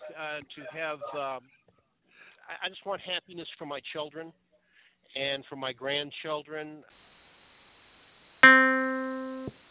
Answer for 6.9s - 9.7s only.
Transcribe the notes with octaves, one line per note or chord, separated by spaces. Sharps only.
C4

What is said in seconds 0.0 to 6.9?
uh, to have. Um, I, I just want happiness for my children and for my grandchildren.